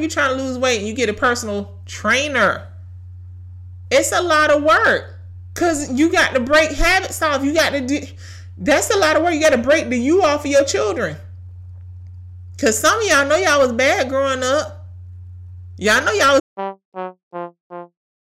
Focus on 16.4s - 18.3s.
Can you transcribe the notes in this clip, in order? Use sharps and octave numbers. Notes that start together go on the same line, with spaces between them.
G3
F#3
F3
F3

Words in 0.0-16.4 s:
you're trying to lose weight and you get a personal trainer. It's a lot of work because you got to break habits off. You got to do that's a lot of work. You got to break the you off of your children. Cause some of y'all know y'all was bad growing up. Y'all know y'all